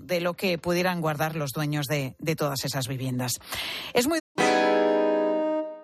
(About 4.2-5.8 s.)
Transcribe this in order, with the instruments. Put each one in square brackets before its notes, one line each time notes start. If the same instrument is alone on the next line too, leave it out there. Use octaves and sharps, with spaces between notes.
[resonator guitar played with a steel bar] G3 B3 [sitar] C#4 E4 G#4 [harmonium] D#4